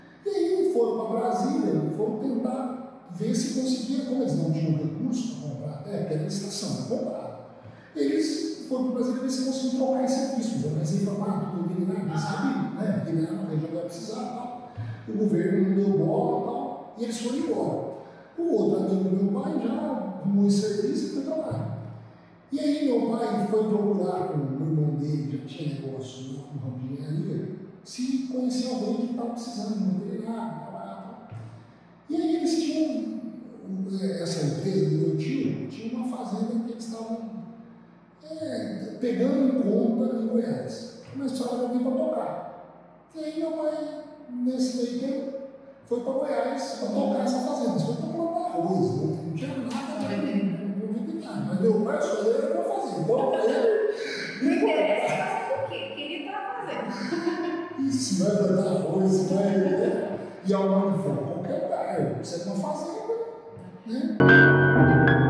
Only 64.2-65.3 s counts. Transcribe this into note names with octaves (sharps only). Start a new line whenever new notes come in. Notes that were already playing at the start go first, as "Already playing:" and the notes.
Already playing: F#2 C#3 F#3 A#3 D#4 F#6
G6
E2 C3 D#3
G#6